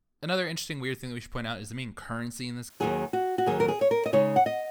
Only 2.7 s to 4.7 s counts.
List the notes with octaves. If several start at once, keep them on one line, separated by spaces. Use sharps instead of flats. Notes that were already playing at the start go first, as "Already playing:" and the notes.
D#2 D#3 F#3 G#4
F#4
F#4
D#2 D#3 F#3 G#4
A#4
G#4
C#5
A#4
D#5
C#3 G#3 D#4 C#5
F#5
D#5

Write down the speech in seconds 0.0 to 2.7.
another interesting weird thing that we should point out is the main currency in this